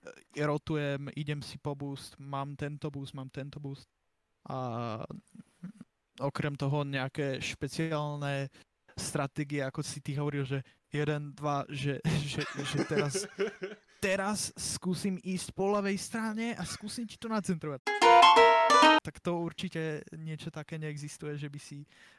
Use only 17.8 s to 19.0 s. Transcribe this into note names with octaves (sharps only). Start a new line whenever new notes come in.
G#4
F4 A#4 B4 F5
A5 C6 C#6
A#4 C#5 E5
B4 D5
D#4 A4 D#5 A#5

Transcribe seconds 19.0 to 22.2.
Tak to určite niečo také neexistuje, že by si